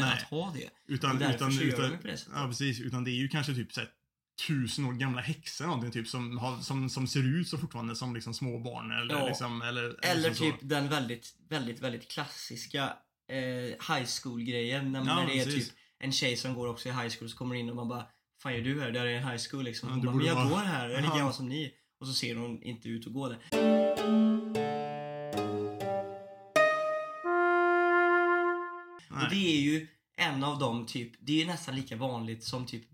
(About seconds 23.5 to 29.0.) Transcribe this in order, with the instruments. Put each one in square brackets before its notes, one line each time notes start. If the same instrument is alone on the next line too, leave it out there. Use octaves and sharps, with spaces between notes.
[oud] G3 A3 D4
A3 G#4
D3 A4
G#2 G#4
G3
[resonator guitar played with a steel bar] D#5
[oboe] F4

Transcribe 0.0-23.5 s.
Nej. att ha det. Utan, därför utan, så utan, de det. Ja, precis. Utan det är ju kanske typ så här, tusen år gamla häxor någonting typ som, har, som, som ser ut så fortfarande som liksom små barn eller Ja. liksom, eller, Eller liksom typ den väldigt, väldigt, väldigt klassiska eh, high school-grejen. När, Ja, när det är precis. typ en tjej som går också i high school så kommer in och man bara Fan gör du här? Där är en high school liksom. Ja, Hon du bara, men jag vara- går här, jag är lika Ja. gammal som ni. Och så ser hon inte ut att gå där.